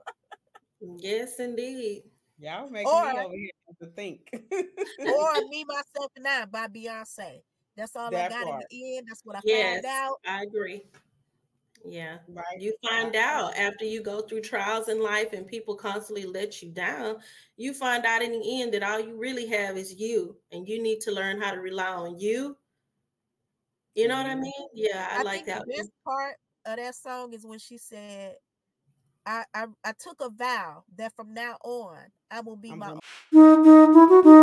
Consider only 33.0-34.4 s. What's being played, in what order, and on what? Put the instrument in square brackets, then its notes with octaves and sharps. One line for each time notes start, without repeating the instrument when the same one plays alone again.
[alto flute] D#4
D#4
E4
F#4
D#4